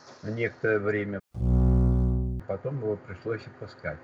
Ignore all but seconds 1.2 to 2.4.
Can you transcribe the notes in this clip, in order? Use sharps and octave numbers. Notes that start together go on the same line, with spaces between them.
B1